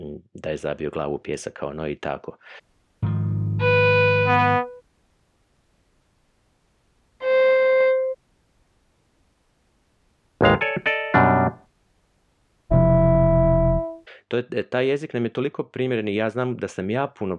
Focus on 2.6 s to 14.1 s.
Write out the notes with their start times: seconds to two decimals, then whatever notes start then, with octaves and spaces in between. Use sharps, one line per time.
3.02 G#2 D#3 F3
3.61 B4
4.27 B3
7.24 C5
10.41 A1 D#2 G#3 F5
10.61 A4 C#5 D5 G#5
10.86 A4 D5 D#5
11.14 F#2 B2 G3 D4
12.71 E1 C3 F3 E4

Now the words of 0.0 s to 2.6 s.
da je zabio glavu u pjesak kao no i tako.